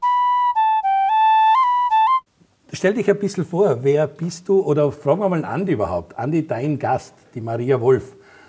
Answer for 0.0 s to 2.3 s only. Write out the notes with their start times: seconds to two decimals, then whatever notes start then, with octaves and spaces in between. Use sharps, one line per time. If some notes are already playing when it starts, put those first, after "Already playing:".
0.02 B5
0.55 A5
0.83 G5
1.09 A5
1.55 C6
1.63 B5
1.90 A5
2.07 C6